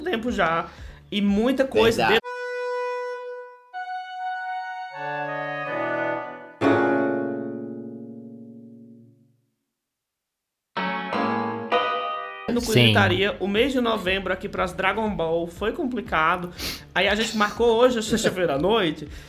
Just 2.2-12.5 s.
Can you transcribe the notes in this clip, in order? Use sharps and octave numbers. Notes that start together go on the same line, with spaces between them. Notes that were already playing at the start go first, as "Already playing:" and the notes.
B4
F#5
A#5
D3 C#5 A5
D#5
B2 E3 B3 D4 C#5 D5
A#2 C#3 A3 F#4
F#3 A3 C#4
A2 G#3 A#3 C#4
G4 B4 D#5 F5